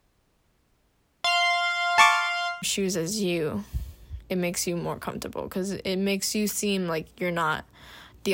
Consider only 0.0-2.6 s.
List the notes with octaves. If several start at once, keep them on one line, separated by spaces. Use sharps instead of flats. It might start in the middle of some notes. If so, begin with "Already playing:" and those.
F5 C6
A5 C#6 D6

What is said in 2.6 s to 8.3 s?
shoes as you, it makes you more comfortable because it makes you seem like you're not the